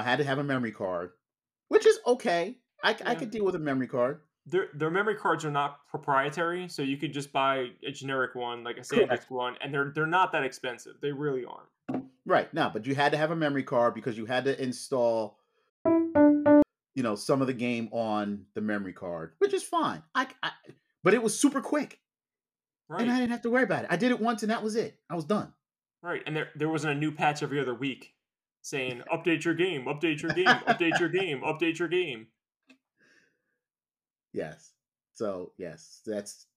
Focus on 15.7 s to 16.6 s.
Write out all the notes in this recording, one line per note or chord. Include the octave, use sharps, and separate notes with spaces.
E4
D4
D4